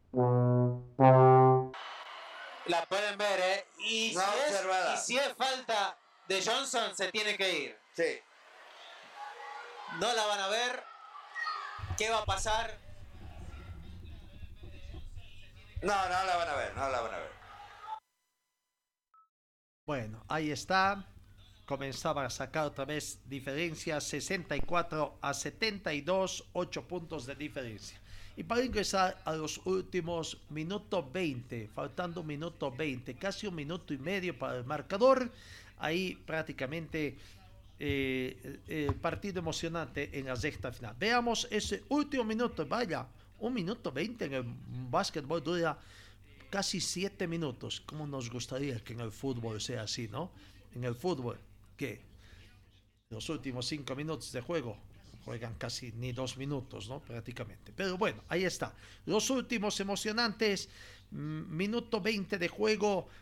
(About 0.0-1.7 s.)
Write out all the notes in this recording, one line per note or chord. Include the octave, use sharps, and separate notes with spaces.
B2
C3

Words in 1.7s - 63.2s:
La pueden ver, ¿eh? Y, No si es, y si es falta de Johnson, se tiene que ir. Sí. No la van a ver. ¿Qué va a pasar? No, no la van a ver, no la van a ver. Bueno, ahí está. Comenzaba a sacar otra vez diferencia 64 a 72, 8 puntos de diferencia. Y para ingresar a los últimos minutos 20, faltando un minuto 20, casi un minuto y medio para el marcador, ahí prácticamente eh, el partido emocionante en la sexta final. Veamos ese último minuto, vaya, un minuto 20 en el básquetbol dura casi 7 minutos. Como nos gustaría que en el fútbol sea así, no? En el fútbol, que los últimos 5 minutos de juego juegan casi ni dos minutos, ¿no? Prácticamente. Pero bueno, ahí está. Los últimos emocionantes, mm, minuto 20 de juego